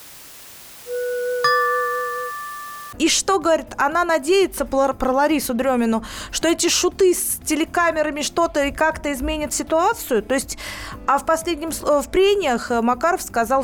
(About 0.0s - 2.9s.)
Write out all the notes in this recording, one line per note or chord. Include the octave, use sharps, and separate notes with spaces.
B4
D6 A6